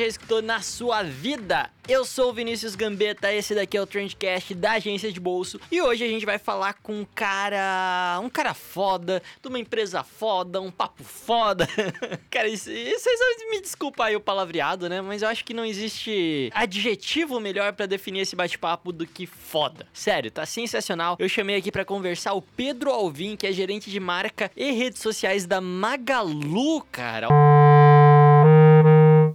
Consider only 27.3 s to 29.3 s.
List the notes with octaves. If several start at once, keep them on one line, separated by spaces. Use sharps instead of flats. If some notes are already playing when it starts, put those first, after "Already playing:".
Already playing: D3
D#3
D#3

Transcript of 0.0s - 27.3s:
já escutou na sua vida. Eu sou o Vinícius Gambetta, esse daqui é o Trendcast da agência de bolso e hoje a gente vai falar com um cara, um cara foda, de uma empresa foda, um papo foda. cara, vocês me desculpa aí o palavreado, né? Mas eu acho que não existe adjetivo melhor para definir esse bate-papo do que foda. Sério, tá sensacional. Eu chamei aqui para conversar o Pedro Alvim, que é gerente de marca e redes sociais da Magalu, cara.